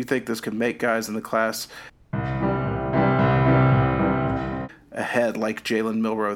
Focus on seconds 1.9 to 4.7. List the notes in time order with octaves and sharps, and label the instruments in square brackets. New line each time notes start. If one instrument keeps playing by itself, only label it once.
[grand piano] C2
C3 E3 G3
C2
C3 E3 G3
C2
C3 E3 G3
C2
C3 E3 G3
C2
C4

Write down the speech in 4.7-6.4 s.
ahead, like Jalen Milroe,